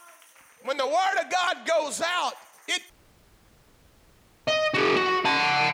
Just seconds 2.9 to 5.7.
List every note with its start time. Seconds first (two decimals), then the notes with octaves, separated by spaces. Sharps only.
4.48 D#5
4.75 F#4 G#4
4.97 F#4
5.25 F#5 A5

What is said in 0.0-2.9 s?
When the Word of God goes out, it